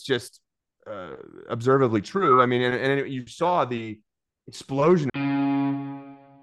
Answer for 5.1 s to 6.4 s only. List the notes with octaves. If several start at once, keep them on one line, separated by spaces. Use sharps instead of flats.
C#3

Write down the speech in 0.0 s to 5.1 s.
just uh, observably true. I mean, and, and you saw the explosion